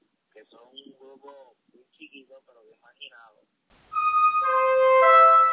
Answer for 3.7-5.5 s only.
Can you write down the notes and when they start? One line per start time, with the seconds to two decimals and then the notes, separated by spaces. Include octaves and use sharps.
3.93 D#6
4.42 C5
5.01 E5